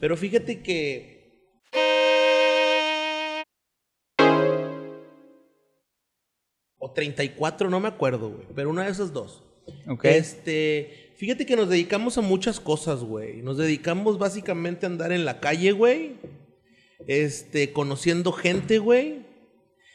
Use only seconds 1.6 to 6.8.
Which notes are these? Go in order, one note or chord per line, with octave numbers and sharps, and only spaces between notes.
D#4 C5
D#3 C#4 E4 G#4 C5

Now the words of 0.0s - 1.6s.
Pero fíjate que.